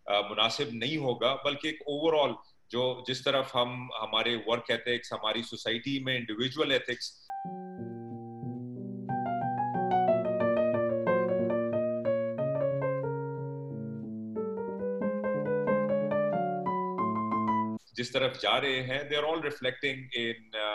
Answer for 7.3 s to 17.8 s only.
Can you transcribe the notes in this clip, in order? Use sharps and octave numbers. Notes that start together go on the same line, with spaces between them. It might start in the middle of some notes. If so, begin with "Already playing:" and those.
Already playing: G5
F#3
A#2
A#2
B2
G3
B2 G5
F5
B2 G5
G#5
F#3 G5
F#5
A#2 E5
D#5
A#2 D5
D#5
A#2 D5
C#5
F#3 C5
C#5
A#2
D5
A#2 D#5
A#2 C#5
C#3 D#5
D5
C#5
C#3
C5
C#3 A#4
C#3
A2
A2
G3 A4
A#4
G3
B4
G#3 C5
C5
D3
B4
G#3 C5
C#5
D3
D5
F#3 F5
F#3 B5
A2 C6
C6
A2 C6
B5